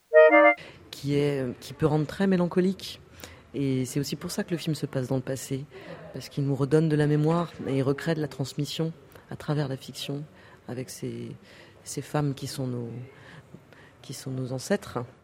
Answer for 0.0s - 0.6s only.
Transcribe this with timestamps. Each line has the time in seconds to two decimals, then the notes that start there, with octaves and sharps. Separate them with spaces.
0.11 A#4 D#5
0.29 D#4 D5 F5
0.42 F5